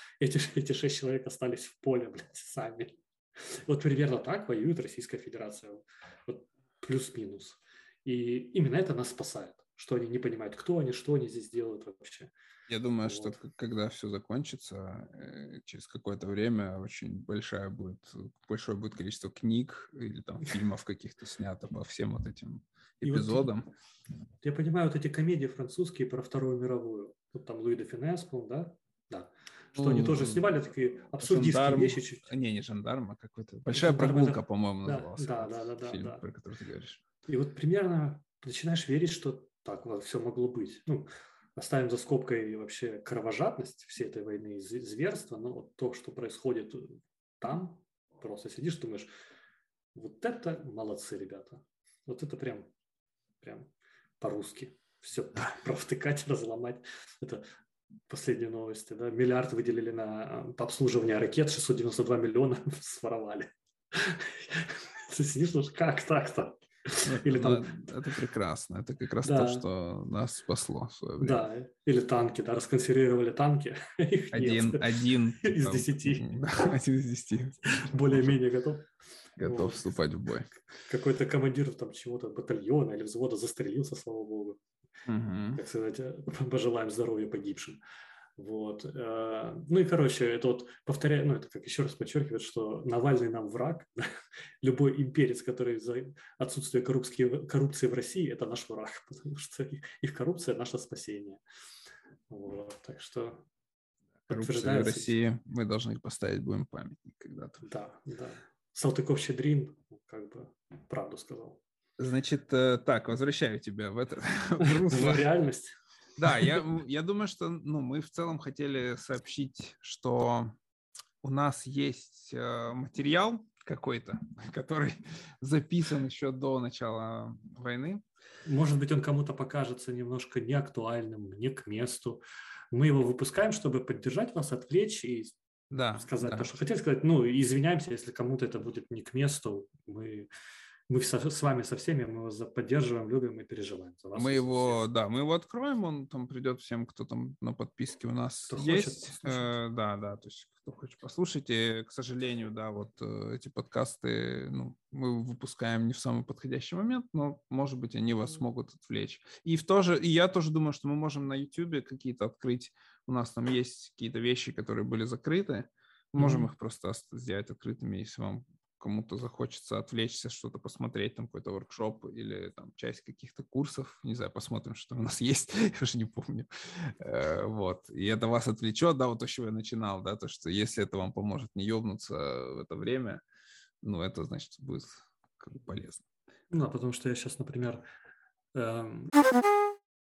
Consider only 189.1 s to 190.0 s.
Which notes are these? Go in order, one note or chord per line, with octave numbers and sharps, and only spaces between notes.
D4
C5
B3
G#4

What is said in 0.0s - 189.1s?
Эти, эти шесть человек остались в поле, блядь, сами. Вот примерно так воюет Российская Федерация. Вот плюс-минус. И именно это нас спасает. Что они не понимают, кто они, что они здесь делают вообще. Я думаю, вот. что когда все закончится, э, через какое-то время очень большая будет, большое будет количество книг или там фильмов каких-то снято по всем вот этим эпизодам. Вот, я понимаю, вот эти комедии французские про Вторую мировую, вот там Луи де Финес, да? Да. Что ну, они тоже снимали такие абсурдистские жандарм... вещи. Не, не жандарм, а какой-то. Большая жандарм, прогулка, это... по-моему, да, назывался. Да, да, да, да, фильм, да. про который ты говоришь. И вот примерно начинаешь верить, что так все могло быть. Ну, оставим за скобкой вообще кровожадность всей этой войны и зверства, но вот то, что происходит там, просто сидишь, думаешь, вот это молодцы ребята. Вот это прям, прям по-русски. Все провтыкать, разломать. Это последние новости. Да? Миллиард выделили на обслуживание ракет, 692 миллиона своровали. Ты сидишь, как так-то? Или там... Это прекрасно. Это как раз да. то, что нас спасло в свое время. Да, или танки, да, расконсервировали танки. Их один, нет. один из там, десяти. один из десяти. Более-менее готов. Готов вот. вступать в бой. Какой-то командир там чего-то батальона или взвода застрелился, слава богу. Угу. Так сказать, пожелаем здоровья погибшим. Вот. Э, ну и, короче, это вот повторяю, ну это как еще раз подчеркивает, что Навальный нам враг. Любой имперец, который за отсутствие коррупции, коррупции в России, это наш враг, потому что их коррупция– наше спасение. Вот. Так что Коррупция в России, мы должны поставить будем памятник когда-то. Да, да. Салтыков-Щедрин как бы правду сказал. Значит, э, так, возвращаю тебя в это. В реальность. Да, я, я думаю, что ну, мы в целом хотели сообщить, что у нас есть э, материал какой-то, который записан еще до начала войны. Может быть, он кому-то покажется немножко неактуальным, не к месту. Мы его выпускаем, чтобы поддержать вас, отвлечь и да, сказать да. то, что хотели сказать. Ну, извиняемся, если кому-то это будет не к месту. Мы мы со, с вами со всеми, мы его поддерживаем, любим и переживаем. За вас мы его, да, мы его откроем, он там придет всем, кто там на подписке у нас кто есть. э, да, да, то есть кто хочет послушать. И, к сожалению, да, вот э, эти подкасты, ну, мы выпускаем не в самый подходящий момент, но, может быть, они вас смогут отвлечь. И в то же, и я тоже думаю, что мы можем на YouTube какие-то открыть. У нас там есть какие-то вещи, которые были закрыты. Можем mm-hmm. их просто сделать открытыми, если вам кому-то захочется отвлечься, что-то посмотреть, там какой-то воркшоп или там часть каких-то курсов, не знаю, посмотрим, что у нас есть, я уже не помню. Э, вот, и это вас отвлечет, да, вот то, с чего я начинал, да, то, что если это вам поможет не ебнуться в это время, ну, это, значит, будет как бы полезно. Ну, потому что я сейчас, например, эм,